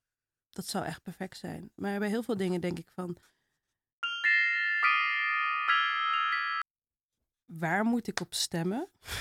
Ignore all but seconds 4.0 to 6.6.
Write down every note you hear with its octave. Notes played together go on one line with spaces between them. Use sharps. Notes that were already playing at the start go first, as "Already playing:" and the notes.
F6 F7
A6 A#6 C7 E7
D6 D#6 F6 B6 D7 D#7
E6 F6 G#6 B6 F7
F7
B6